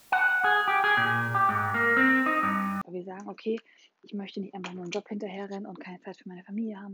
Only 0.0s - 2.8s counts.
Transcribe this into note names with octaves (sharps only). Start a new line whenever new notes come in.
F#5
G#4
G4
G#4
A#2
G4
G#2
A#3
C4
D#4
G2